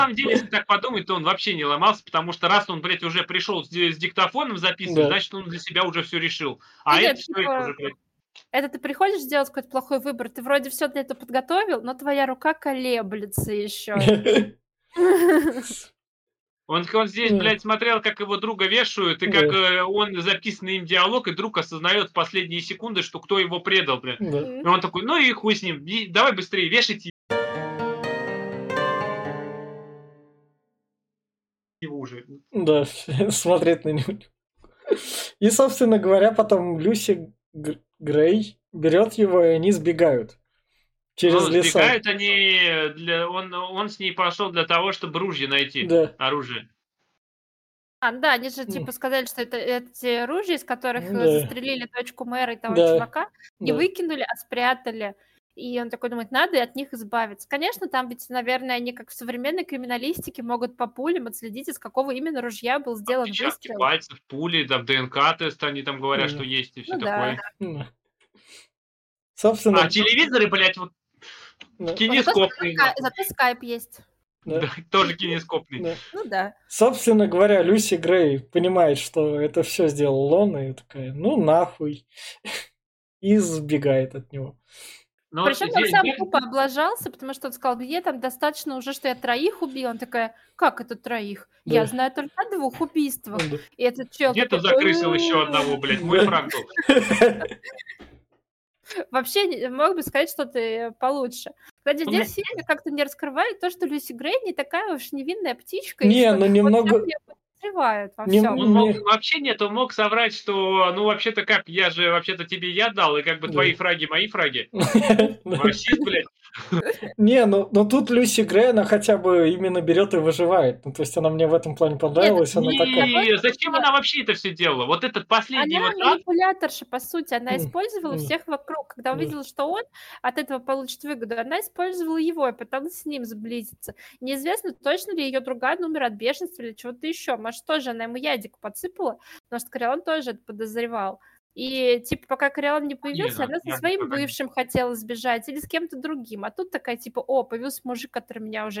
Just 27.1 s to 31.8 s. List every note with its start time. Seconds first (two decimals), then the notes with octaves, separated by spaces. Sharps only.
27.30 A#3 D5
27.55 D#3
27.79 A#3
28.03 C3 D#5
28.27 G3
28.52 C3
28.70 C5
28.76 D3 D5
29.01 G#3
29.25 D3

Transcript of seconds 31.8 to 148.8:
его уже. да, смотреть на него. И, собственно говоря, потом Люси Грей берет его, и они сбегают через Ну, леса. сбегают они, для, он, он с ней пошел для того, чтобы ружье найти, Да, оружие. А, да, они же Ну. типа сказали, что это эти ружья, из которых э, Да. застрелили дочку мэра и того Да. чувака, не да. выкинули, а спрятали. И он такой думает, надо от них избавиться. Конечно, там ведь, наверное, они как в современной криминалистике могут по пулям отследить, из какого именно ружья был сделан Отпечатки выстрел. пальцев, пули, там ДНК-тест, они там говорят, Мгм. что есть и все Ну такое. Да. Собственно, А телевизоры, блядь, вот Зато, кинескопные. ска- зато скайп есть. Да. Тоже кинескопный. Да. Ну да. Собственно говоря, Люси Грей понимает, что это все сделал он, и такая, ну нахуй. И сбегает от него. Но Причем он здесь- сам здесь- тупо облажался, потому что он сказал, мне там достаточно уже, что я троих убил. Он такая, как это троих? Да. Я знаю только о двух убийствах. Да. И этот чел Где-то закрысил еще одного, блядь, мой враг был. Вообще мог бы сказать что-то получше. Кстати, здесь фильме как-то не раскрывают то, что Люси Грей не такая уж невинная птичка. Не, ну вот немного- всех подозревают во Не- всем. Он мог- вообще нет, он мог соврать, что, ну, вообще-то как, я же, вообще-то тебе я дал, и как бы Да. твои фраги, мои фраги. Расист, блядь. Не, ну, но тут Люси Грей, она хотя бы именно берет и выживает. Ну, то есть она мне в этом плане понравилась. Она такая... Не, зачем она вообще это все делала? Вот этот последний Она вот манипуляторша, по сути, она использовала всех вокруг. Когда Да. увидела, что он от этого получит выгоду, она использовала его и пыталась с ним сблизиться. Неизвестно, точно ли ее другая умер от бешенства или чего-то еще. Может, тоже она ему ядик подсыпала, потому что, он тоже это подозревал. И, типа, пока Кориолан не появился, Не, она со своим бывшим хотела сбежать или с кем-то другим. А тут такая, типа, о, появился мужик, который меня уже